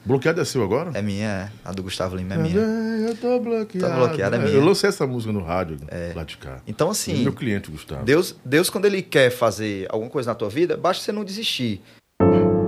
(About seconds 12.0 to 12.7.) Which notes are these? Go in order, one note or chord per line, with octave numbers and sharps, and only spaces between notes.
G#1 F#2 F3 A4